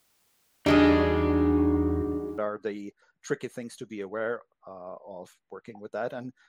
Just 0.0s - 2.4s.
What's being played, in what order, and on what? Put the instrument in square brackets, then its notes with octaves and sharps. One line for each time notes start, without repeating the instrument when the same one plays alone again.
[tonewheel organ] E2 F#4 [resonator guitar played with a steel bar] G3 G#3 G#4 [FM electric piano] D4 [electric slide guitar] D#4 A5